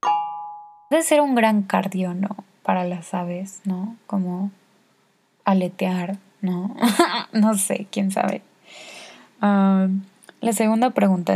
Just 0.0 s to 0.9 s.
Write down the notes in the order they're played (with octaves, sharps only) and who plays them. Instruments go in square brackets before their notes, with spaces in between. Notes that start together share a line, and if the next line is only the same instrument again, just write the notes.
[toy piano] G#5 B5 D6